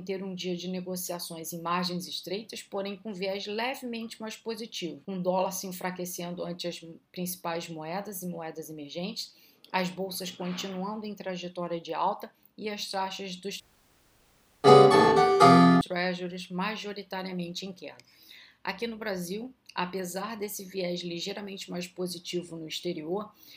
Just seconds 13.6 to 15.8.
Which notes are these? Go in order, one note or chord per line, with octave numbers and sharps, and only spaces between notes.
C#3 G3 G#3 B3 G#4
A1 D#2 A5 C#6
G4 F#5
C3 F3 F4 G4 G#4 A#4